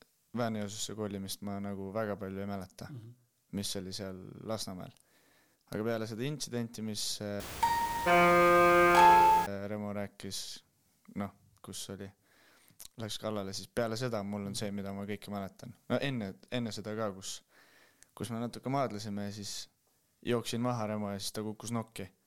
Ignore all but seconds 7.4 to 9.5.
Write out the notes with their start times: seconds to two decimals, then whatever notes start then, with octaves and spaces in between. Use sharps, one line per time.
7.63 A#5
8.06 F3
8.95 G#4 A4 G#5